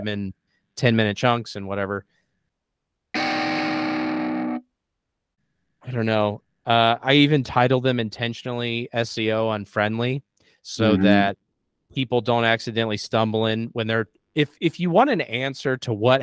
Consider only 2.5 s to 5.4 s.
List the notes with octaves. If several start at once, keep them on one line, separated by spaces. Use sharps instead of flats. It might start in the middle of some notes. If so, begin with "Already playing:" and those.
B3 D#4 D5 F#5 G5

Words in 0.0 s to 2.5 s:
them in 10 minute chunks and whatever.